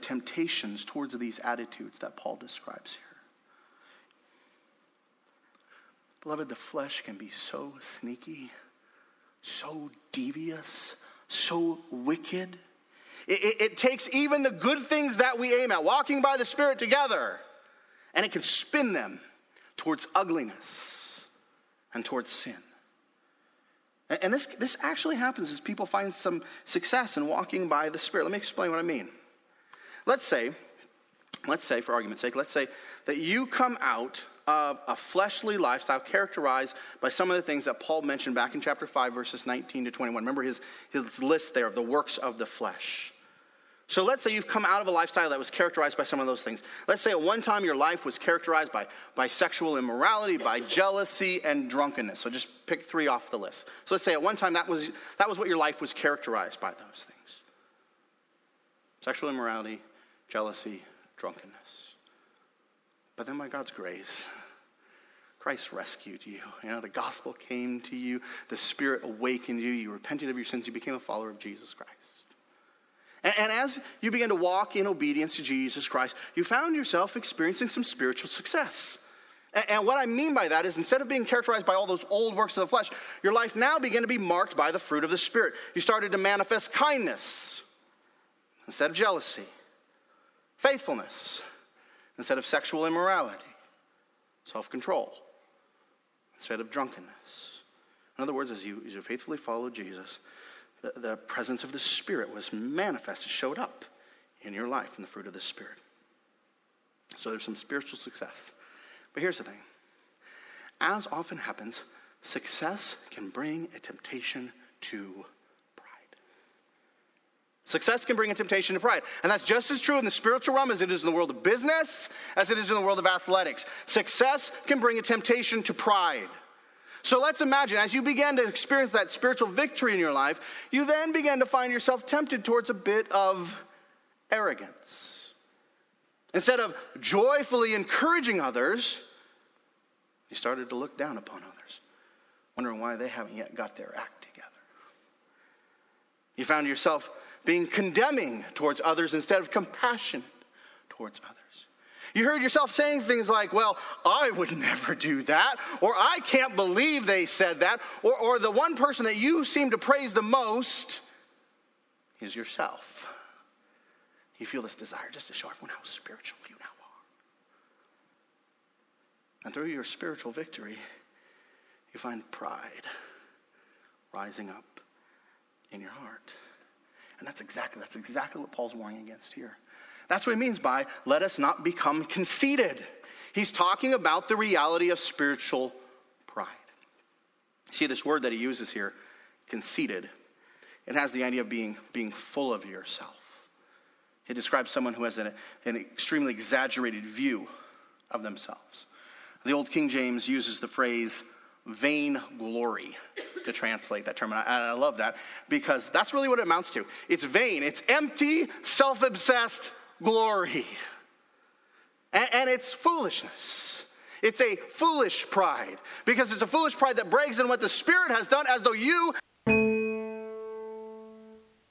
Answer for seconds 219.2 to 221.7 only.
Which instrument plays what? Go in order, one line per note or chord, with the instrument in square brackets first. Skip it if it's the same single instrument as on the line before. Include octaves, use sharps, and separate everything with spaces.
[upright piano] A3 D#7